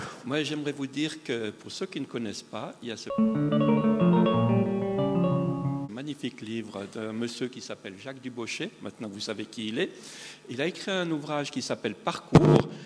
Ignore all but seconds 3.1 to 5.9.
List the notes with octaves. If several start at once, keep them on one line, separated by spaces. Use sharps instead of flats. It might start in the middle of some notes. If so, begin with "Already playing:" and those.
Already playing: C#5
A3
D3
D3 D5
C#5
A3 A#4
C#5
A3
F3 C#5
A3 A#4
C#5
A#2
G3
G3
G3
C#3 D5
F3
C#5
C#3
C#3
C#3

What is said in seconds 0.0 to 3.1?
Moi, j'aimerais vous dire que pour ceux qui ne connaissent pas, il y a ce